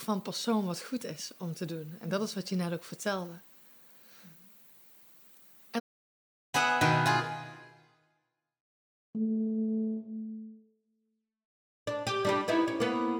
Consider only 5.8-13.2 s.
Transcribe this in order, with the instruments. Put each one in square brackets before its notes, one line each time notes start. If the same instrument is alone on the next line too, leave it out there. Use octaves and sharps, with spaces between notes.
[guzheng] B3 G#4 E5 F#5
B2 D#3 B4
F4 G#4
[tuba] A3
[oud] D4
G4
G3 D4 G4
B3 D#4 E4
C#4
A#3 B3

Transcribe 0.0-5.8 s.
van de persoon wat goed is om te doen. En dat is wat je net ook vertelde. En